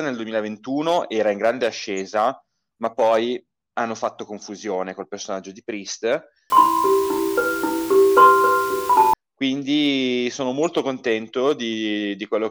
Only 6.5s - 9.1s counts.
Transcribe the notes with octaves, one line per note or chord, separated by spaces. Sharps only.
C6
E4 B5
G4
E4
B4
E4
G4
B4 C6
B4
F#4
B5
F#4 A5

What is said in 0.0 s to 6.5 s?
nel 2021 era in grande ascesa, ma poi hanno fatto confusione col personaggio di Priest.